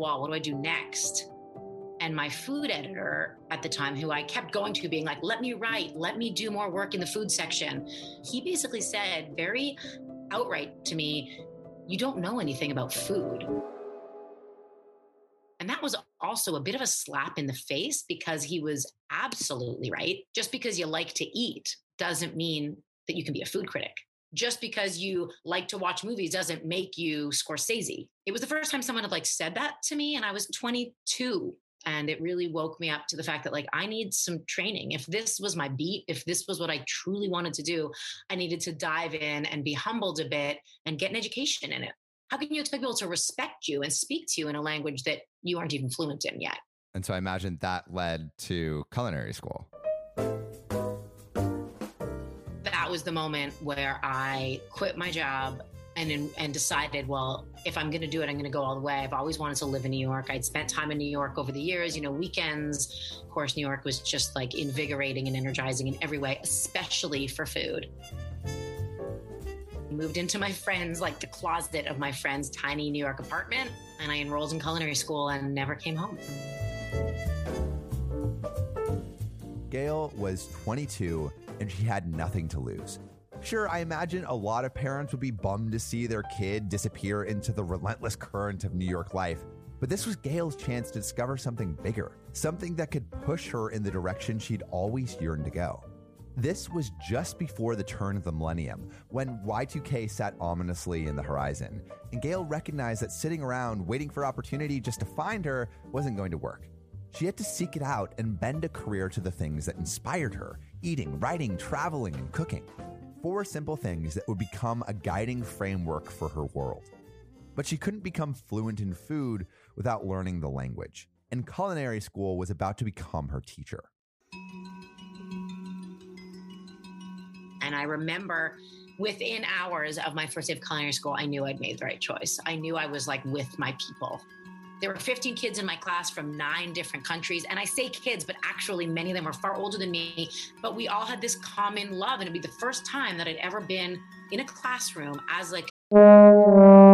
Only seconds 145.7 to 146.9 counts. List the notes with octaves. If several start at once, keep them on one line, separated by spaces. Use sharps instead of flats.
G#3
G3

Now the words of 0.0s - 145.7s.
wall. What do I do next? And my food editor at the time, who I kept going to, being like, let me write, let me do more work in the food section, he basically said very outright to me, you don't know anything about food. And that was also a bit of a slap in the face because he was absolutely right. Just because you like to eat doesn't mean that you can be a food critic. Just because you like to watch movies doesn't make you Scorsese. It was the first time someone had like said that to me, and I was 22. And it really woke me up to the fact that, like, I need some training. If this was my beat, if this was what I truly wanted to do, I needed to dive in and be humbled a bit and get an education in it how can you expect people to respect you and speak to you in a language that you aren't even fluent in yet? And so I imagine that led to culinary school. That was the moment where I quit my job and and decided, well, if I'm going to do it, I'm going to go all the way. I've always wanted to live in New York. I'd spent time in New York over the years, you know, weekends. Of course, New York was just like invigorating and energizing in every way, especially for food moved into my friend's, like the closet of my friend's tiny New York apartment, and I enrolled in culinary school and never came home. Gail was 22 and she had nothing to lose. Sure, I imagine a lot of parents would be bummed to see their kid disappear into the relentless current of New York life. But this was Gail's chance to discover something bigger, something that could push her in the direction she'd always yearned to go. This was just before the turn of the millennium, when Y2K sat ominously in the horizon, and Gail recognized that sitting around waiting for opportunity just to find her wasn't going to work. She had to seek it out and bend a career to the things that inspired her eating, writing, traveling, and cooking. Four simple things that would become a guiding framework for her world. But she couldn't become fluent in food without learning the language, and culinary school was about to become her teacher. And I remember within hours of my first day of culinary school, I knew I'd made the right choice. I knew I was like with my people. There were 15 kids in my class from nine different countries. And I say kids, but actually, many of them were far older than me. But we all had this common love. And it'd be the first time that I'd ever been in a classroom as like